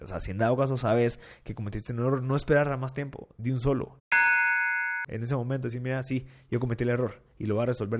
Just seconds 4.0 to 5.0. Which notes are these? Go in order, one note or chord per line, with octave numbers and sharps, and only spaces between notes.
A#5 F#6 G#6 C7 C#7 D#7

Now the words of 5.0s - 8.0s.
En ese momento decir, mira, sí, yo cometí el error y lo voy a resolver